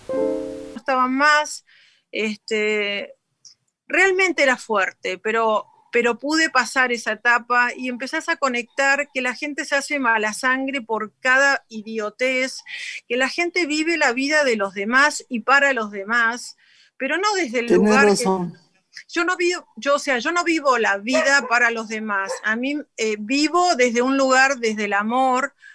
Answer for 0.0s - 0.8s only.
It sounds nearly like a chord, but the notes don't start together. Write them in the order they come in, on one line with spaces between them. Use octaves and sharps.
C5 C#4 A4 D#4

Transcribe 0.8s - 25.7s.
estaban más. Este, realmente era fuerte, pero pero pude pasar esa etapa y empezás a conectar que la gente se hace mala sangre por cada idiotez, que la gente vive la vida de los demás y para los demás, pero no desde el lugar yo no vivo, yo o sea, yo no vivo la vida para los demás. A mí eh, vivo desde un lugar, desde el amor,